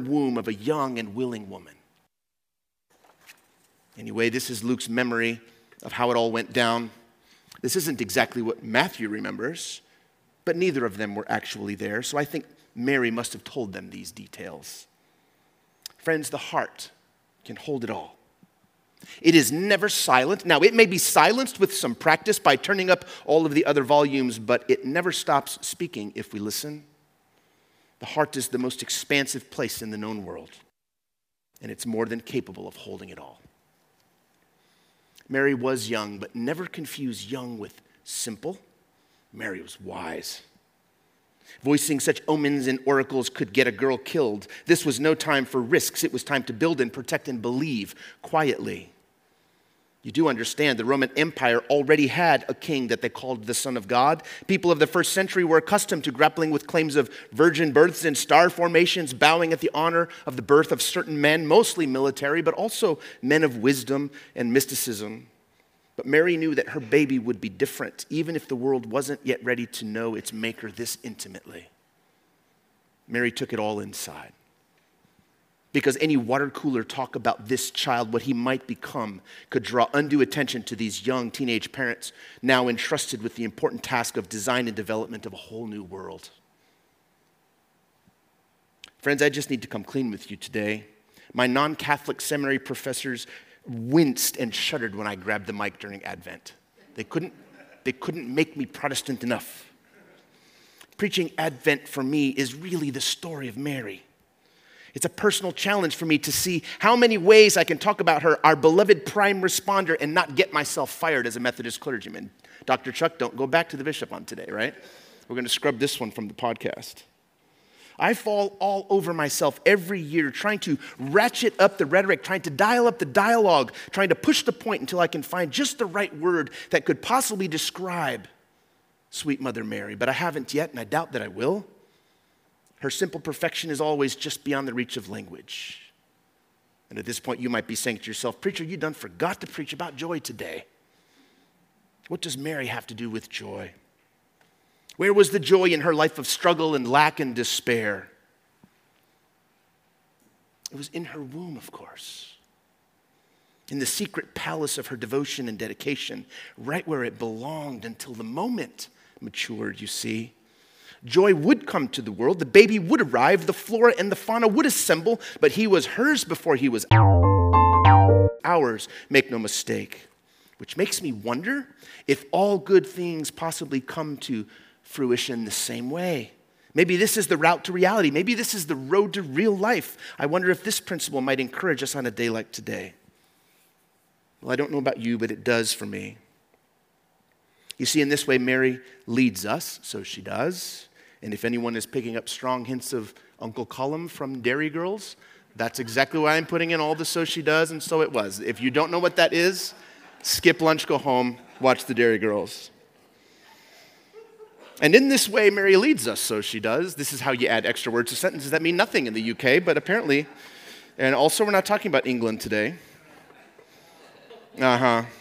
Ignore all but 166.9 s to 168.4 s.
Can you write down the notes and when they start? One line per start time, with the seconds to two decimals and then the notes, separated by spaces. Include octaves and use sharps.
166.91 A2 G5 A#5
167.03 G2
167.14 F2
167.23 G2 A5 C6
167.38 F2
167.53 A5 C6
167.73 C6
167.85 G2 G5 A#5
168.08 A#4 D5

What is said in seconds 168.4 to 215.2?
ours, make no mistake. Which makes me wonder if all good things possibly come to fruition the same way. Maybe this is the route to reality. Maybe this is the road to real life. I wonder if this principle might encourage us on a day like today. Well, I don't know about you, but it does for me. You see, in this way, Mary leads us, so she does. And if anyone is picking up strong hints of Uncle Colm from Derry Girls, that's exactly why I'm putting in all the so she does and so it was. If you don't know what that is, skip lunch, go home, watch the Derry Girls. And in this way, Mary leads us, so she does. This is how you add extra words to sentences that mean nothing in the UK, but apparently, and also we're not talking about England today. Uh huh,